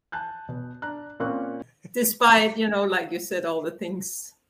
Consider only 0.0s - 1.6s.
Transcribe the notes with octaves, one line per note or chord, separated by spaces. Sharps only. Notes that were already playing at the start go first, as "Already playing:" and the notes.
G#5 A5 F#6 G6
B2
D4 A#5 F#6
A#2 A#3 C4 C#4 C#6 F#6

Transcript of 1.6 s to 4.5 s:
Despite you know, like you said, all the things